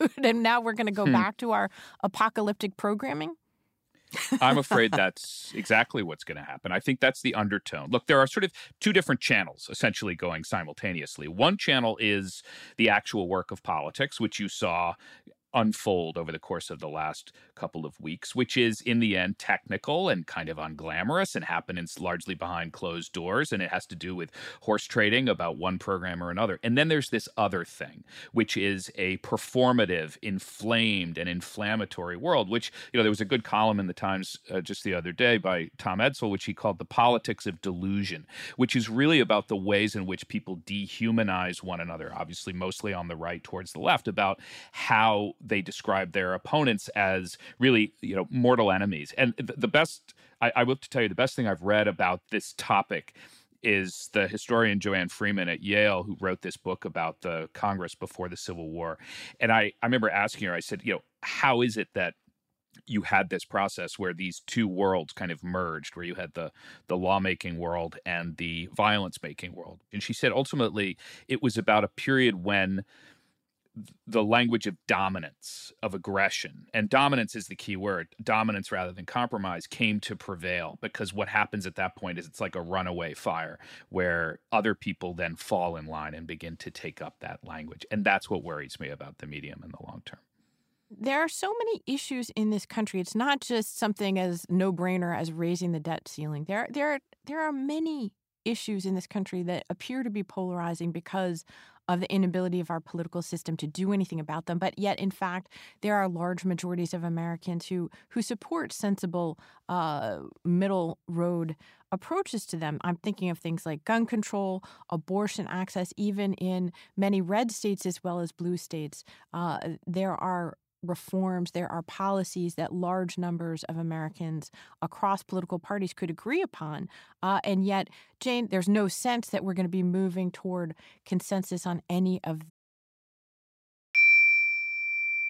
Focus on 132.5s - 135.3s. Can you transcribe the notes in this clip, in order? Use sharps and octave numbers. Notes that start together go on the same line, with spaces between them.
D7